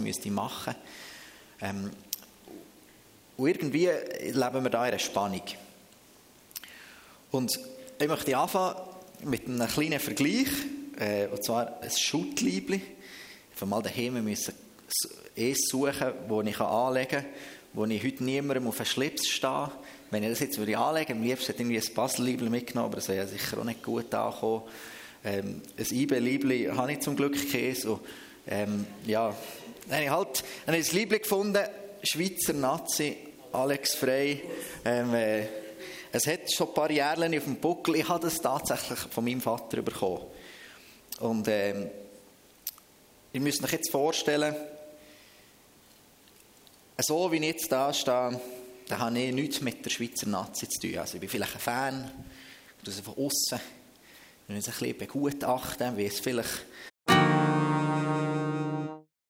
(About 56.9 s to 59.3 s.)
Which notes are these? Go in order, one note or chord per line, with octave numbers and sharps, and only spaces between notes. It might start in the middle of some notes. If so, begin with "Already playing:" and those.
D3 D#3 F3 A#3 F#4 G5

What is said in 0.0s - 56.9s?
müsste machen. Ähm, und irgendwie leben wir da in einer Spannung. Und ich möchte anfangen mit einem kleinen Vergleich, äh, und zwar ein Schuttliebli. Ich mal daheim müssen es suchen, das ich anlegen kann, wo ich heute niemandem auf den Schlips stehe. Wenn ich das jetzt würde anlegen, am liebsten hätte ich irgendwie ein Puzzle-Liebli mitgenommen, aber das wäre sicher auch nicht gut angekommen. Ähm, ein IB-Liebli habe ich zum Glück Käse. ähm, ja, dann habe ich halt ein Liebli gefunden, Schweizer Nazi, Alex Frey. Ähm, äh, es hat schon ein paar Jahre auf dem Buckel. Ich habe das tatsächlich von meinem Vater bekommen. Und ähm, ihr müsst euch jetzt vorstellen, so wie ich jetzt da stehe, da habe ich nichts mit der Schweizer Nazi zu tun. Also ich bin vielleicht ein Fan, ich es von außen, ich muss ein bisschen begutachten, wie es vielleicht